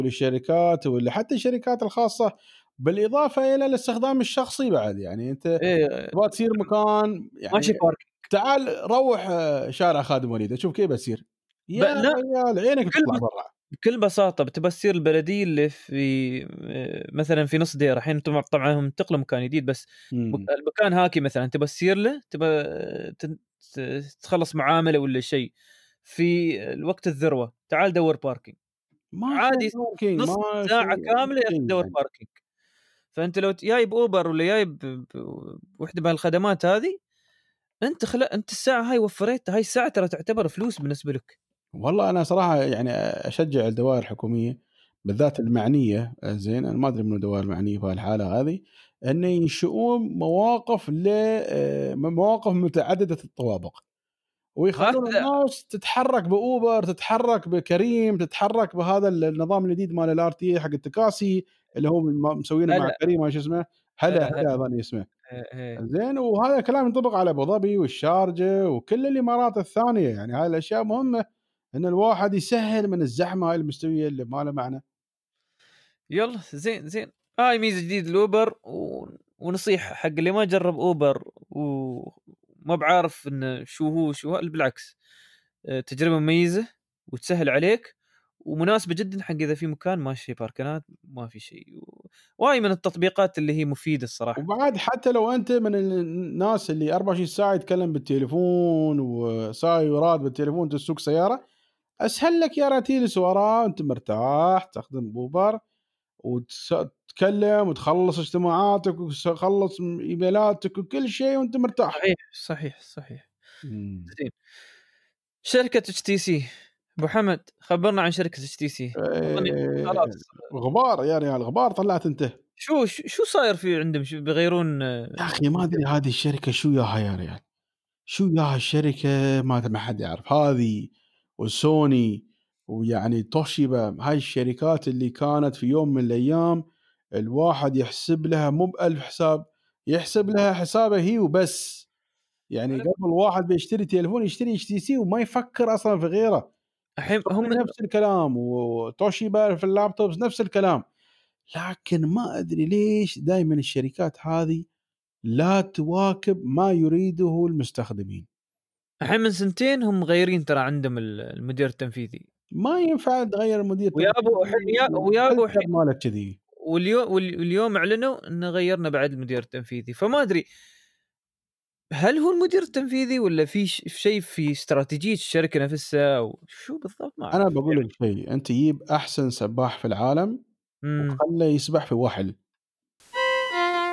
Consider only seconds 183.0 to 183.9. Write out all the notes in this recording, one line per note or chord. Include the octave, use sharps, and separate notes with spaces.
C5 B5
F4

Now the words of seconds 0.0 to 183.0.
وللشركات ولا حتى الشركات الخاصة. بالإضافة إلى الاستخدام الشخصي بعد يعني. أنت إيه. تبغى تصير مكان يعني ماشي تعال روح آه، شارع خادم وليده شوف كيف بتصير يا ريال عينك تطلع برا. بكل بساطة بتبى تصير البلدية اللي في مثلا في نص ديره الحين أنتم طبعا هم انتقلوا مكان جديد بس مم. المكان هاكي مثلا تبى تصير له تبى تخلص معاملة ولا شيء. في الوقت الذروة تعال دور parking ما عادي نص ما ساعة كاملة تدور يعني. parking فأنت لو جايب Uber ولا جايب وحدة من الخدمات هذه أنت خلا أنت الساعة هاي وفريتها. هاي الساعة ترى تعتبر فلوس بالنسبة لك. والله أنا صراحة يعني أشجع الدوائر الحكومية بالذات المعنية زين أنا ما أدري من الدوائر المعنية في الحاله هذه إن ينشئون مواقف ل مواقف متعددة الطوابق. ويخلون الناس تتحرك ب Uber تتحرك ب Careem تتحرك بهذا النظام الجديد مال ال RT حق التكاسي اللي هو مسوينه مع Careem شو اسمه. هلا هلا أظن اسمه إيه، إيه. زين وهذا الكلام ينطبق على أبو ظبي والشارجة وكل الإمارات الثانية يعني هاي الأشياء مهمة. إن الواحد يسهل من الزحمة هاي المستوية اللي ما له معنى. يلا زين زين. هاي ميزة جديده الأوبر و... ونصيحة حق اللي ما جرب أوبر وما بعارف انه شو هو شو بالعكس آه، تجربة مميزة وتسهل عليك ومناسبة جدا حق إذا في مكان ما في باركنات ما في شيء. واي من التطبيقات اللي هي مفيدة الصراحة. وبعد حتى لو أنت من الناس اللي 24 ساعة يتكلم بالتليفون وساي وراد بالتليفون تسوق سيارة أسهل لك يا راتيلس وراه أنت مرتاح تخدم بوبر وتتكلم وتخلص اجتماعاتك وتخلص إيميلاتك وكل شيء وأنت مرتاح. صحيح صحيح صحيح. زين. شركة اتش تي سي أبو حمد خبرنا عن شركة اتش تي سي غبار يعني الغبار طلعت أنت. شو شو صاير في عندهم؟ شو بيغيرون؟ يا أخي ما أدري هذه الشركة شو ياها يا ريال. شو ياها الشركة؟ ما ما حد يعرف. هذه وسوني ويعني توشيبا هاي الشركات اللي كانت في يوم من الأيام الواحد يحسب لها مو بألف حساب يحسب لها حسابه هي وبس. يعني قبل واحد بيشتري تليفون يشتري HTC وما يفكر أصلا في غيره. الحين هم هم نفس الكلام وتوشيبا في ال laptops نفس الكلام. لكن ما أدري ليش دائما الشركات هذه لا تواكب ما يريده المستخدمين. الحين من سنتين هم مغيرين ترى عندهم ال- المدير التنفيذي ما ينفع تغير التنفيذي الحين- ويابوا والفلتر الحين- مالك كذي واليوم واليوم أعلنوا إن غيرنا بعد المدير التنفيذي فما أدري هل هو المدير التنفيذي ولا في شيء في استراتيجية الشركة نفسها أو شو بالضبط ما أنا. بقول لك شيء أنت جيب أحسن سباح في العالم. وخله يسبح في وحل